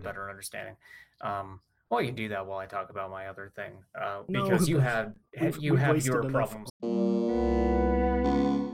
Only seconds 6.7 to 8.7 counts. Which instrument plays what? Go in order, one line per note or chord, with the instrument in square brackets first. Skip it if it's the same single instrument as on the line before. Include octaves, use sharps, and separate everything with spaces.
[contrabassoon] A#2 [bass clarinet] G3
[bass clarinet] C2 [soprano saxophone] B3
[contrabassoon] C#2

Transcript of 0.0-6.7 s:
better understanding. Um, well, you can do that while I talk about my other thing, uh, No, because you had you wasted your enough problems.